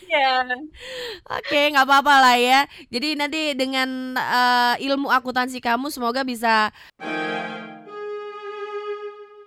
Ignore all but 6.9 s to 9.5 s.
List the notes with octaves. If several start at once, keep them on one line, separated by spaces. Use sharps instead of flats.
D#3 F3 A3 F5 G5 G#5
G#4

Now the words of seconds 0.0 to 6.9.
Iya. Oke, nggak apa-apa lah ya. Jadi nanti dengan eh, ilmu akuntansi kamu semoga bisa